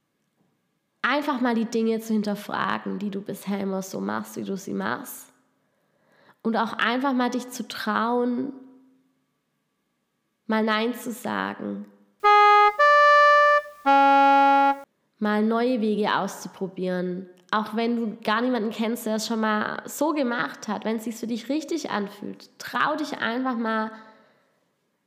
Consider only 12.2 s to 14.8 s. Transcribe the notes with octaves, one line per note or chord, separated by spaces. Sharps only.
G#4
D5
C#4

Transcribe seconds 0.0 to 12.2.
einfach mal die Dinge zu hinterfragen, die du bisher immer so machst, wie du sie machst. Und auch einfach mal dich zu trauen, mal Nein zu sagen,